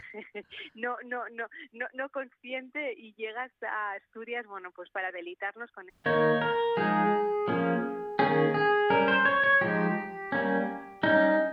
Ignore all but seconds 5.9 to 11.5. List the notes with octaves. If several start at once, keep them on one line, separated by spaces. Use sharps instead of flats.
D#3 A#3 D#4 C#5
A#4
F3 G#3 D#4 G#4
F3 A#3 C#4
D#3 A#3 C#4 G#4
G#4
G3 C#4 A#4
C5
C#5
C#5
F3 G#3 D#4 G4
G3 A#3 C#4
G3 C#4 D#4